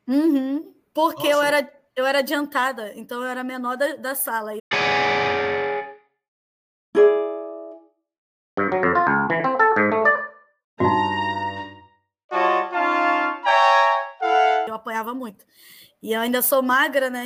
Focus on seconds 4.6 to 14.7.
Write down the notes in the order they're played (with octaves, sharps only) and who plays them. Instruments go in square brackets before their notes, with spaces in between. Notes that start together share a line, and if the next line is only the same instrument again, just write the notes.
[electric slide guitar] G#4 C#5 D5 F#5 G#5
[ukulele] E4 G#4 D5
[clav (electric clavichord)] G2
F#3
F2
F4
C#2
E3
C4
A4
G#2
A3
D5
[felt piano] G2 [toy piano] D#4 F#4 [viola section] A#5
[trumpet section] G3 F4 F#4 C#5 D#5 A5
C#4 D#4 F4 F5 A5 C#6
C#5 E5 G5 G#5 A#5
E4 A4 F5 F#5